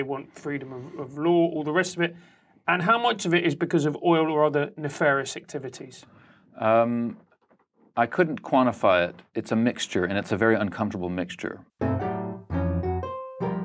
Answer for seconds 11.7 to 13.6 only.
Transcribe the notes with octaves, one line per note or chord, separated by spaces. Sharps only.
B1 G2 A3 C4 A4 G#5
A2 F#3 G4 D5 F#5
F2 E3 F3 C#4
F2 F#4
C5
F3 G3 G4 A4 A#4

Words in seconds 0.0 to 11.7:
want freedom of, of law, all the rest of it? And how much of it is because of oil or other nefarious activities? Um, I couldn't quantify it. It's a mixture, and it's a very uncomfortable mixture.